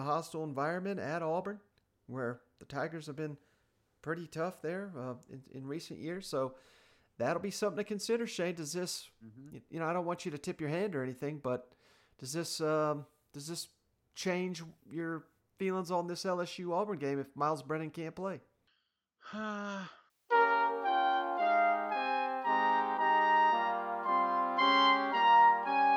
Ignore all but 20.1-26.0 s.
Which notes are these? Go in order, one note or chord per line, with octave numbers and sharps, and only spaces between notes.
A#3 C#4 G4 A#4
A#3 C#4 F4 G5
G#3 D#4 G4 F5
C4 G4 G#5
G#3 C4 D#4 G4 A#5
G#3 D#4 G4 A#5
G3 A#3 F4
G3 C4 F4 C6
G#3 C#4 G4 C6
G3 A#3 F4 A#5
G3 C#4 G4 G#5